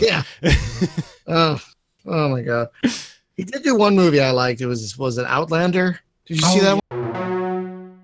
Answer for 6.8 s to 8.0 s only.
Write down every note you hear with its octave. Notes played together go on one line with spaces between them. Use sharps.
B2
A#2
F#3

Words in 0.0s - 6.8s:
Yeah. oh, oh my god. He did do one movie I liked. It was was it Outlander? Did you see Oh, that yeah.